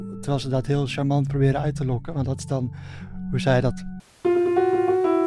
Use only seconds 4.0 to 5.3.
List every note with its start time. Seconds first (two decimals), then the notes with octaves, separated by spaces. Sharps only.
4.25 F4
4.35 F4
4.46 F4
4.56 F#4
4.73 F4
4.88 F#4
5.04 E4